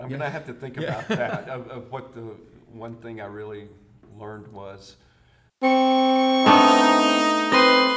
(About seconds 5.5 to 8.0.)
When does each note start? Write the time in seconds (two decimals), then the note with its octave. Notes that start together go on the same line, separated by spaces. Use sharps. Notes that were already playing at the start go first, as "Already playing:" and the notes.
5.63 C4 C#6
6.46 A3 B3 D4 D#4
7.52 C4 B4 D#5 C6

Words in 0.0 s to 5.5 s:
I'm yeah. going to have to think about that of, of what the one thing I really learned was